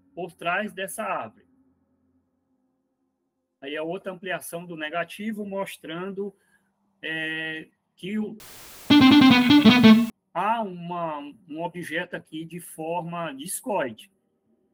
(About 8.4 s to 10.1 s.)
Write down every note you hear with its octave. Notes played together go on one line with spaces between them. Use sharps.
D4
C4
D4
C4
B3
D4
A3
B3
A3